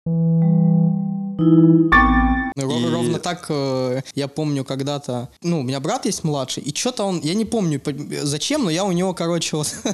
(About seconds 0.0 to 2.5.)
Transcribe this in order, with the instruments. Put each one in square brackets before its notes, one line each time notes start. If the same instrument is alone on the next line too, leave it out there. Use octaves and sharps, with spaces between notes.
[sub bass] E3
[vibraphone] G3
[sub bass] E3 [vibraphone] D#4 E4
[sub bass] A1 [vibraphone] B3 C4 G5 [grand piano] C#6 D6 A6